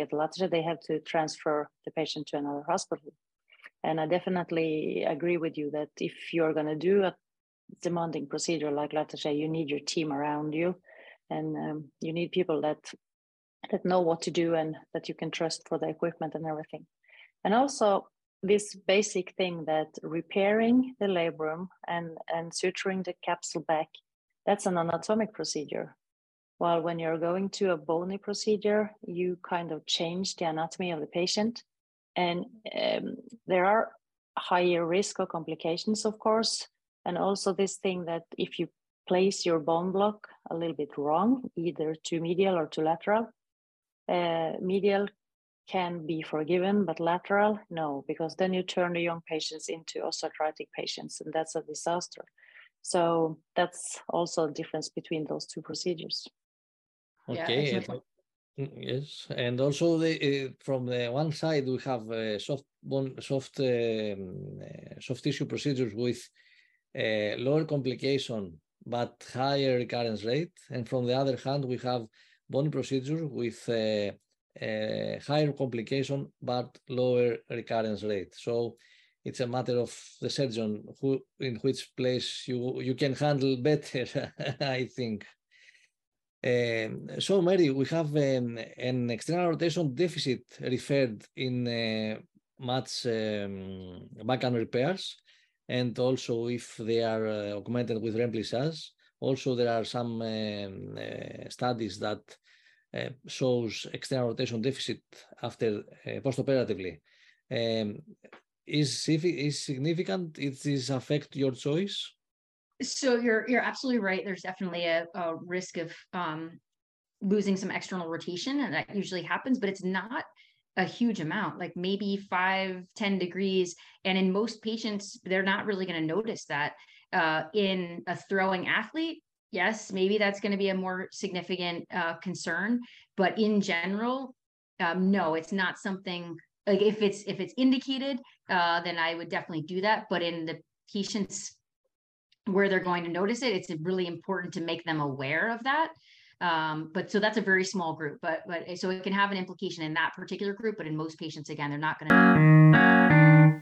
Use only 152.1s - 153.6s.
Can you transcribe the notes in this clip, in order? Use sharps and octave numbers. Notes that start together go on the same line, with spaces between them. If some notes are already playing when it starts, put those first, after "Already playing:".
Already playing: F#3 A#3 C#4
D#3
F#3 A#3 C#4
D#3 D4